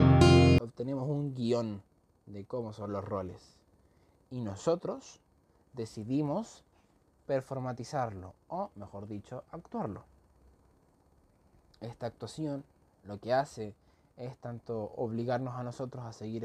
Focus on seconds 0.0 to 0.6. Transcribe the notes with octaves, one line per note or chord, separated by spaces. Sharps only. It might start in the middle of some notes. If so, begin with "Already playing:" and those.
Already playing: F2 C3 D#3 A#3
F4